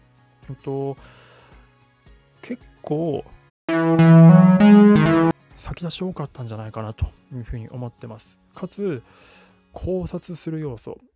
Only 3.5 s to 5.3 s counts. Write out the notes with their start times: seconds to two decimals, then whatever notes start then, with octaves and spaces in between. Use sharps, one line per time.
3.69 E3
3.99 E3
4.29 F#3
4.60 G#3
4.95 D#3
5.06 E3